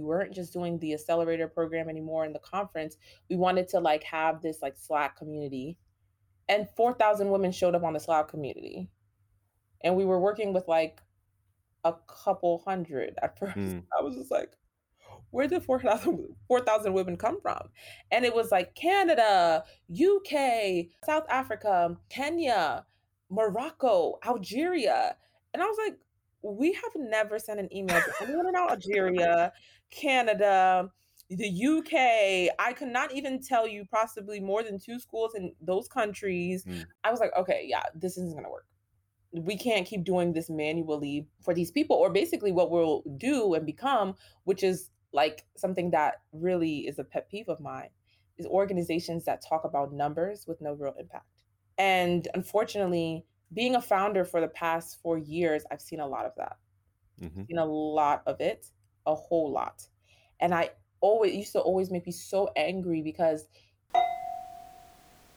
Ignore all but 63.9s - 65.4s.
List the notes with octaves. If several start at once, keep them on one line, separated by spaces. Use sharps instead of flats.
F5 F#5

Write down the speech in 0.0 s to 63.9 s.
We weren't just doing the accelerator program anymore in the conference. We wanted to like have this like Slack community and 4,000 women showed up on the Slack community. And we were working with like a couple hundred at first. Mm. I was just like, where did 4,000 4, women come from? And it was like Canada, UK, South Africa, Kenya, Morocco, Algeria. And I was like, we have never sent an email to anyone in Algeria, Canada, the UK, I could not even tell you possibly more than two schools in those countries. Mm. I was like, okay, yeah, this isn't going to work. We can't keep doing this manually for these people, or basically what we'll do and become, which is like something that really is a pet peeve of mine, is organizations that talk about numbers with no real impact. And unfortunately, being a founder for the past four years, I've seen a lot of that. Mm-hmm. Seen a lot of it, a whole lot. And I always used to always make me so angry because